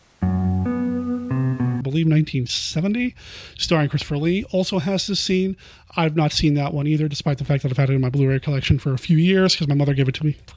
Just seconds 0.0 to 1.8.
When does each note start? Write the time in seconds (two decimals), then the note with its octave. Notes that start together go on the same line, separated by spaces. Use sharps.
0.22 F#2
0.66 B3
1.31 C3
1.60 B2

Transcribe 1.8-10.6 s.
believe, 1970, starring Christopher Lee, also has this scene. I've not seen that one either, despite the fact that I've had it in my Blu ray collection for a few years because my mother gave it to me for